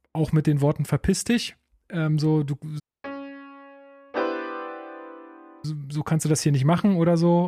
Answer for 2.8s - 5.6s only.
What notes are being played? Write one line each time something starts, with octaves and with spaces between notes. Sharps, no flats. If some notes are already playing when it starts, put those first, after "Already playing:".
C#4
B3 D4 E4 G4 B4 C5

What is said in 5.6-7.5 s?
so kannst du das hier nicht machen oder so.